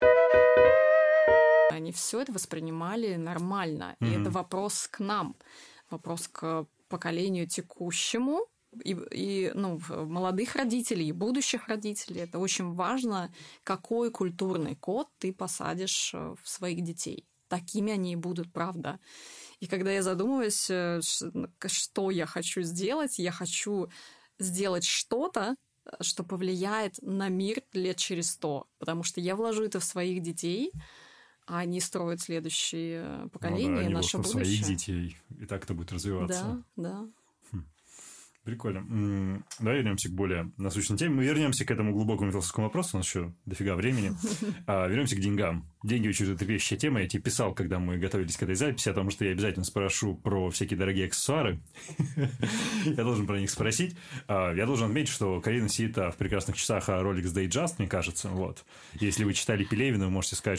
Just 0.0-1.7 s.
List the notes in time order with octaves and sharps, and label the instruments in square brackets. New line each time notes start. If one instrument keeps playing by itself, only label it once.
[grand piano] B4 [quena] D#5
[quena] E5
[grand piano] B4 [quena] D#5
[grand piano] B4
C5
A#4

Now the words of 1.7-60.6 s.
они все это воспринимали нормально. Mm-hmm. И это вопрос к нам, вопрос к поколению текущему, и, и ну, молодых родителей, и будущих родителей. Это очень важно, какой культурный код ты посадишь э, в своих детей. Такими они и будут, правда. И когда я задумываюсь, э, что я хочу сделать, я хочу сделать что-то, что повлияет на мир лет через сто. Потому что я вложу это в своих детей, а они строят следующие поколения, ну, да, наше будущее. своих детей, и так это будет развиваться. Да, да. Прикольно. Давай вернемся к более насущной теме. Мы вернемся к этому глубокому философскому вопросу, у нас еще дофига времени. А, вернемся к деньгам. Деньги очень трепещущая тема. Я тебе писал, когда мы готовились к этой записи, о том, что я обязательно спрошу про всякие дорогие аксессуары. Я должен про них спросить. А, я должен отметить, что Карина сидит в прекрасных часах Rolex Datejust, мне кажется. Вот. Если вы читали Пелевина, вы можете сказать,